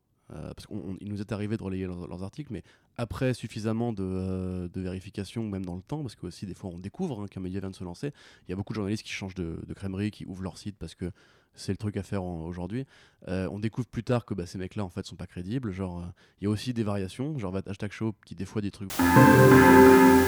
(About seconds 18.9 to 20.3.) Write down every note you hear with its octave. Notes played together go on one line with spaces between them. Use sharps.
F2
D3 C5
G3
F2
G3
F2